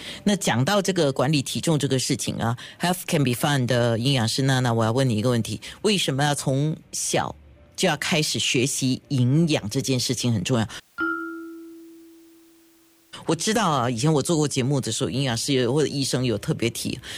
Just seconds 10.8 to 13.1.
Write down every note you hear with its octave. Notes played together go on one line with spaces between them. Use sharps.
E4 F6